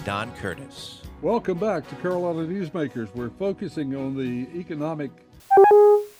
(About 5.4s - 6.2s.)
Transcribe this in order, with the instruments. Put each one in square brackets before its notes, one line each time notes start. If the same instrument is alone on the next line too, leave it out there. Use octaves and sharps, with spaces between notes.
[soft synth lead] G5
G4
G#5
G#4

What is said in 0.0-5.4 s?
Don Curtis. Welcome back to Carolina Newsmakers. We're focusing on the economic